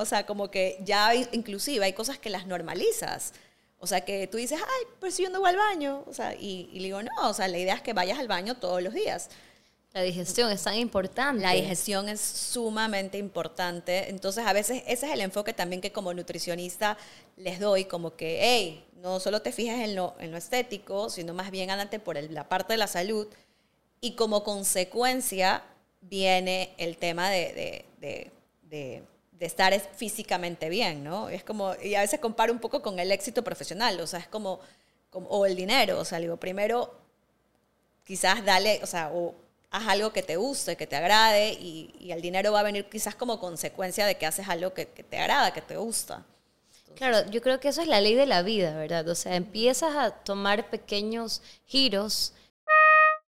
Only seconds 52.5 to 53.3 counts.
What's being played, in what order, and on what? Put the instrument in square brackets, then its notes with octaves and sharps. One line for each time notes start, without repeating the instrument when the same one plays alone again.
[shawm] D#5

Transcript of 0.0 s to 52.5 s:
o sea, como que ya inclusive hay cosas que las normalizas. O sea, que tú dices, ay, pero si yo no voy al baño. O sea, y, y le digo, no, o sea, la idea es que vayas al baño todos los días. La digestión es tan importante. La digestión es sumamente importante. Entonces, a veces ese es el enfoque también que como nutricionista les doy, como que, hey, no solo te fijes en lo, en lo estético, sino más bien ándate por la parte de la salud. Y como consecuencia viene el tema de, de- de- estar es- físicamente bien, ¿no? Es como, y a veces comparo un poco con el éxito profesional, o sea, es como, como o el dinero, o sea, digo, primero quizás dale, o sea, o haz algo que te guste, que te agrade y, y el dinero va a venir quizás como consecuencia de que haces algo que, que te agrada, que te gusta. Claro, yo creo que eso es la ley de la vida, ¿verdad? O sea, empiezas a tomar pequeños giros,